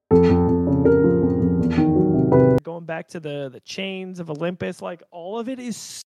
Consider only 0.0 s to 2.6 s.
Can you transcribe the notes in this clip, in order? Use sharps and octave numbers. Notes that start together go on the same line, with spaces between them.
F2 A4
F2
F2
C#3
C#3 A#4
F3
F2
F2
E2
D#3
F#3
C3
C3 B4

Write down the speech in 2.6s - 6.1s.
going back to the the chains of Olympus. Like, all of it is